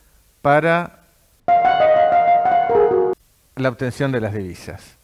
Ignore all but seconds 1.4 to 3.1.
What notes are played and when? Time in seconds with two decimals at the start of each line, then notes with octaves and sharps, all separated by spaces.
1.48 F5
1.65 F#5
1.80 D#5
1.96 F5
2.12 F5
2.28 F5
2.45 F#5
2.52 F5
2.70 A#4
2.75 G#4
2.91 F#4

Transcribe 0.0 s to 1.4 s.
para